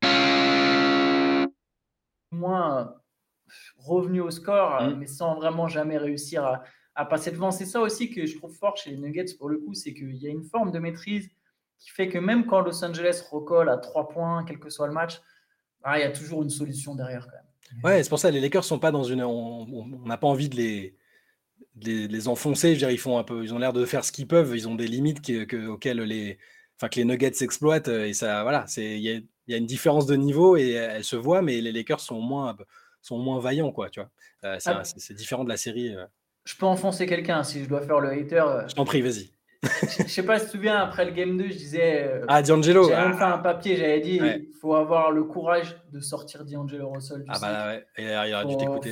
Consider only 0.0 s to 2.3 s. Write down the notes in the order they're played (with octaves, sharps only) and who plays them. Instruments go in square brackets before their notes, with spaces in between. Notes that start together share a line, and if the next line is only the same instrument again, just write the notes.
[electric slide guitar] C#4 F4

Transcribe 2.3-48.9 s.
moins euh, revenus au score, mm. mais sans vraiment jamais réussir à, passer devant. C'est ça aussi que je trouve fort chez les Nuggets pour le coup, c'est qu'il y a une forme de maîtrise qui fait que même quand Los Angeles recolle à trois points, quel que soit le match, ah, il y a toujours une solution derrière quand même. Ouais, c'est pour ça les Lakers sont pas dans une. On n'a pas envie de les les, enfoncer. Je ils font un peu, ils ont l'air de faire ce qu'ils peuvent. Ils ont des limites auxquelles les, enfin, que les Nuggets s'exploitent. Et ça, voilà, c'est, il y, a, une différence de niveau et elle se voit, mais les Lakers sont moins, sont moins vaillants, quoi. Tu vois, euh, ah. c'est, différent de la série. Euh. Je peux enfoncer quelqu'un si je dois faire le hater. Euh. Je t'en prie, vas-y je sais pas si tu te souviens, après le Game 2, je disais. Euh, ah, D'Angelo J'avais même fait un papier, j'avais dit il faut avoir le courage de sortir D'Angelo Russell. ah, bah ouais, il aurait dû t'écouter.